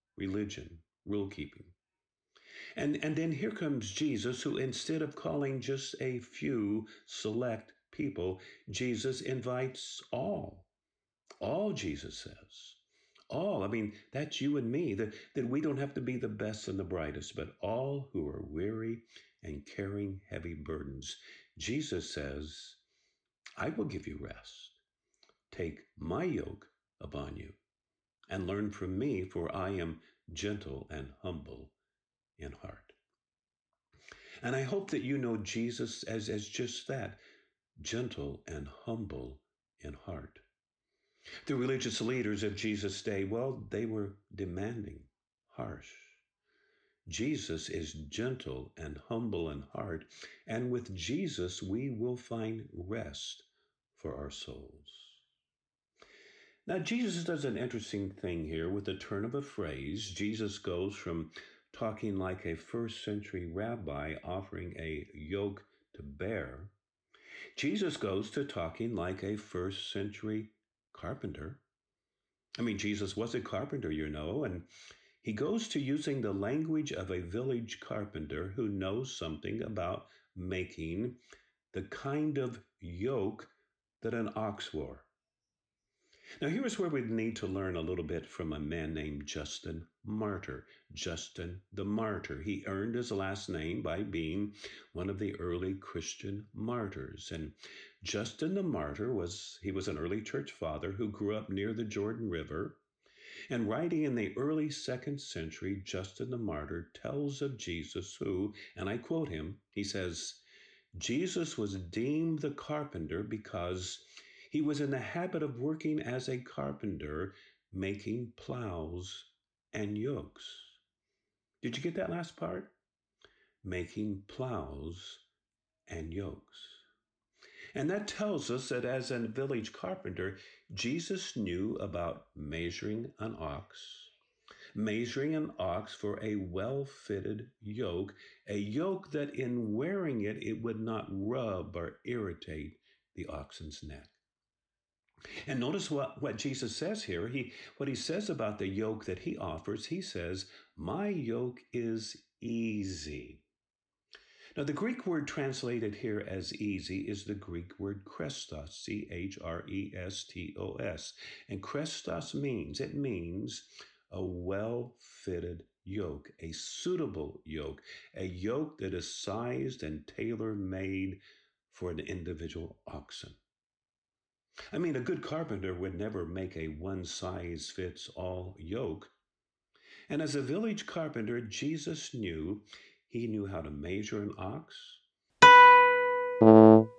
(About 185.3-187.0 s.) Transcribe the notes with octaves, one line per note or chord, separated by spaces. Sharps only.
B4
A2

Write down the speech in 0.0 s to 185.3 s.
religion, rule keeping. And, and then here comes Jesus, who instead of calling just a few select people, Jesus invites all. All, Jesus says. All. I mean, that's you and me, that, that we don't have to be the best and the brightest, but all who are weary and carrying heavy burdens. Jesus says, I will give you rest. Take my yoke upon you and learn from me, for I am gentle and humble in heart. And I hope that you know Jesus as, as just that gentle and humble in heart. The religious leaders of Jesus' day, well, they were demanding, harsh. Jesus is gentle and humble in heart, and with Jesus we will find rest for our souls. Now, Jesus does an interesting thing here with the turn of a phrase. Jesus goes from talking like a first century rabbi offering a yoke to bear Jesus goes to talking like a first century carpenter. I mean, Jesus was a carpenter, you know, and he goes to using the language of a village carpenter who knows something about making the kind of yoke that an ox wore. Now, here's where we need to learn a little bit from a man named Justin Martyr. Justin the Martyr. He earned his last name by being one of the early Christian martyrs. And Justin the Martyr was he was an early church father who grew up near the Jordan River. And writing in the early second century, Justin the Martyr tells of Jesus, who, and I quote him, he says, Jesus was deemed the carpenter because he was in the habit of working as a carpenter, making plows and yokes. Did you get that last part? Making plows and yokes. And that tells us that as a village carpenter, Jesus knew about measuring an ox, measuring an ox for a well fitted yoke, a yoke that in wearing it, it would not rub or irritate the oxen's neck. And notice what, what Jesus says here. He, what he says about the yoke that he offers, he says, My yoke is easy now, the Greek word translated here as easy is the Greek word chrestos, C H R E S T O S. And chrestos means, it means a well fitted yoke, a suitable yoke, a yoke that is sized and tailor made for an individual oxen. I mean, a good carpenter would never make a one size fits all yoke. And as a village carpenter, Jesus knew he knew how to measure an ox,